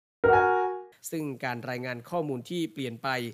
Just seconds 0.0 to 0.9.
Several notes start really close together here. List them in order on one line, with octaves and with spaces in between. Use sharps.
A#4 F#4 G#5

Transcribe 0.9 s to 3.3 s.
ซึ่งการรายงานข้อมูลที่เปลี่ยนไป